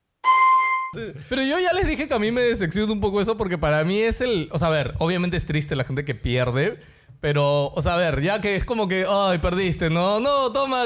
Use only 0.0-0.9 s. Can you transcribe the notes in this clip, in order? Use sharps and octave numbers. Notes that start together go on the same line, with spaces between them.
C6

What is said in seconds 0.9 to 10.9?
sí. Pero yo ya les dije que a mí me decepciona un poco eso porque para mí es el... O sea, a ver, obviamente es triste la gente que pierde. Pero, o sea, a ver, ya que es como que, ay, perdiste, no, no, toma